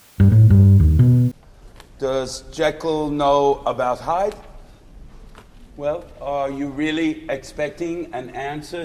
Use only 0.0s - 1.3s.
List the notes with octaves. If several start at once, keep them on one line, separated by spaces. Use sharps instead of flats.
G2
A2
G2
D#2
B2